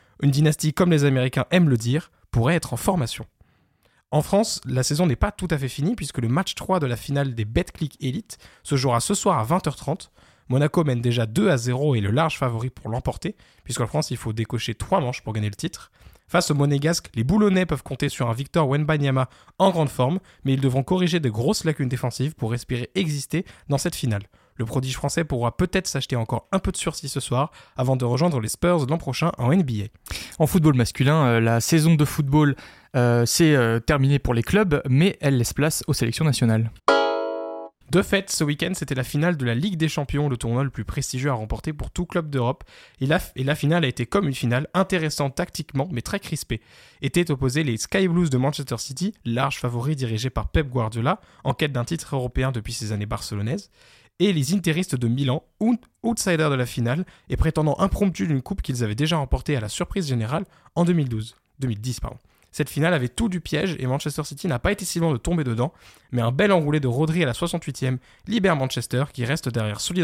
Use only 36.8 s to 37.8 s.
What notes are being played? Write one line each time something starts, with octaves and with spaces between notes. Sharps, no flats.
C#4 E4 G#4 A#4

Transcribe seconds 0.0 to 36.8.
une dynastie comme les Américains aiment le dire, pourrait être en formation. En France, la saison n'est pas tout à fait finie puisque le match 3 de la finale des BetClick Elite se jouera ce soir à 20h30. Monaco mène déjà 2 à 0 et le large favori pour l'emporter, puisqu'en France il faut décocher 3 manches pour gagner le titre. Face au Monégasque, les Boulonnais peuvent compter sur un Victor Wenbanyama en grande forme, mais ils devront corriger de grosses lacunes défensives pour espérer exister dans cette finale. Le prodige français pourra peut-être s'acheter encore un peu de sursis ce soir avant de rejoindre les Spurs l'an prochain en NBA. En football masculin, euh, la saison de football Euh, c'est euh, terminé pour les clubs, mais elle laisse place aux sélections nationales.